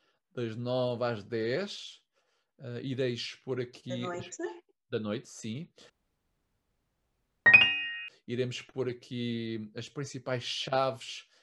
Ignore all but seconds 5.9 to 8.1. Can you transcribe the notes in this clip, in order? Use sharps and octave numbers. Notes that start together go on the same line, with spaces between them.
A#6
D#7
F7